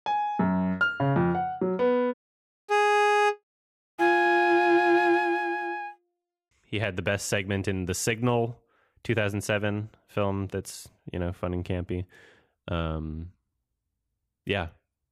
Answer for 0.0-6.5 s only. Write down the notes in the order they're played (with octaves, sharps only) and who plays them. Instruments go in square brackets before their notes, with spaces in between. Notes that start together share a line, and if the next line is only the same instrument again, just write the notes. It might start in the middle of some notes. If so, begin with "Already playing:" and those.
[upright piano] G#5
F#2
F6
C#3
F2
F#5
F#3
B3
[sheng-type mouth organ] G#4
[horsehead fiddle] F4 [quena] G#5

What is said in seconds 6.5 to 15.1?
he had the best segment in The Signal, 2007 film. That's you know fun and campy. Um, yeah,